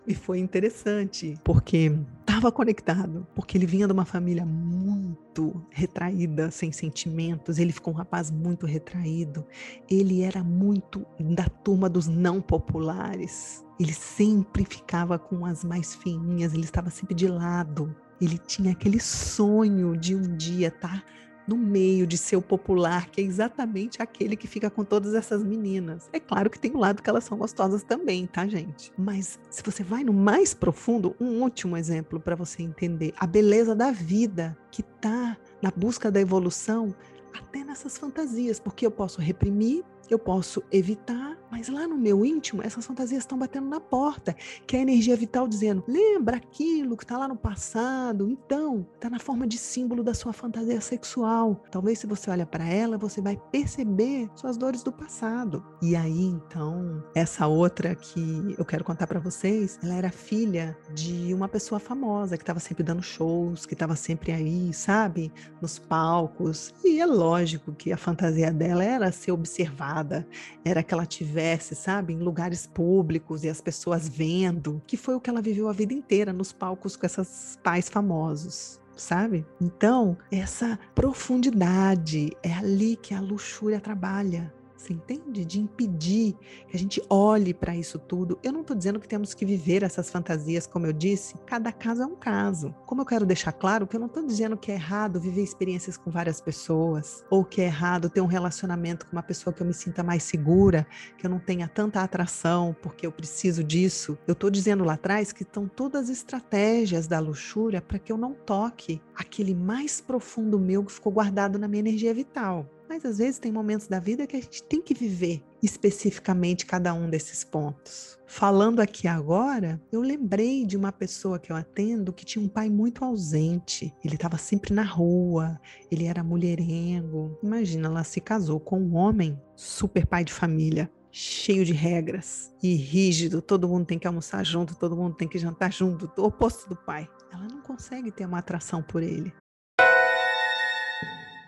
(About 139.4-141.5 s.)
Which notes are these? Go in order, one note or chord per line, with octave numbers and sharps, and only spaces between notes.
B4 C5 E5 F#5 A5 F#6 A#6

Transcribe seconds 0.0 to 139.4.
E foi interessante, porque estava conectado, porque ele vinha de uma família muito retraída, sem sentimentos. Ele ficou um rapaz muito retraído. Ele era muito da turma dos não populares. Ele sempre ficava com as mais feinhas, ele estava sempre de lado. Ele tinha aquele sonho de um dia estar tá no meio de ser o popular, que é exatamente aquele que fica com todas essas meninas. É claro que tem um lado que elas são gostosas também, tá, gente? Mas se você vai no mais profundo, um último exemplo para você entender a beleza da vida que tá na busca da evolução, até nessas fantasias, porque eu posso reprimir eu posso evitar, mas lá no meu íntimo, essas fantasias estão batendo na porta, que é a energia vital dizendo: lembra aquilo que está lá no passado? Então, está na forma de símbolo da sua fantasia sexual. Talvez se você olha para ela, você vai perceber suas dores do passado. E aí, então, essa outra que eu quero contar para vocês, ela era filha de uma pessoa famosa que estava sempre dando shows, que estava sempre aí, sabe, nos palcos. E é lógico que a fantasia dela era ser observada era que ela tivesse, sabe, em lugares públicos e as pessoas vendo, que foi o que ela viveu a vida inteira nos palcos com esses pais famosos sabe? Então, essa profundidade é ali que a luxúria trabalha. Você entende? De impedir que a gente olhe para isso tudo. Eu não estou dizendo que temos que viver essas fantasias, como eu disse, cada caso é um caso. Como eu quero deixar claro que eu não estou dizendo que é errado viver experiências com várias pessoas, ou que é errado ter um relacionamento com uma pessoa que eu me sinta mais segura, que eu não tenha tanta atração porque eu preciso disso. Eu estou dizendo lá atrás que estão todas as estratégias da luxúria para que eu não toque aquele mais profundo meu que ficou guardado na minha energia vital. Mas às vezes tem momentos da vida que a gente tem que viver especificamente cada um desses pontos. Falando aqui agora, eu lembrei de uma pessoa que eu atendo que tinha um pai muito ausente. Ele estava sempre na rua, ele era mulherengo. Imagina, ela se casou com um homem super pai de família, cheio de regras e rígido. Todo mundo tem que almoçar junto, todo mundo tem que jantar junto, o oposto do pai ela não consegue ter uma atração por ele.